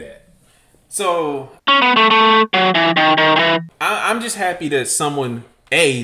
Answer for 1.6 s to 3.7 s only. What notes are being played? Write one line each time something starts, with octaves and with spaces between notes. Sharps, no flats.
C#4
B3
A3
A3
F#3
E3
D#3
D#3
D#3
E3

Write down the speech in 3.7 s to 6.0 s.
I, I'm just happy that someone a